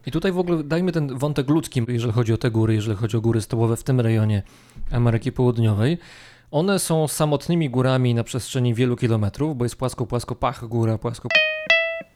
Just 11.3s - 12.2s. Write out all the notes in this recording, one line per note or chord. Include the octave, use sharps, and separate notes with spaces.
E5
D#5
E5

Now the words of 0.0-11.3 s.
I tutaj w ogóle dajmy ten wątek ludzki, jeżeli chodzi o te góry, jeżeli chodzi o góry stołowe w tym rejonie Ameryki Południowej. One są samotnymi górami na przestrzeni wielu kilometrów, bo jest płasko, płasko, pach, góra, płasko,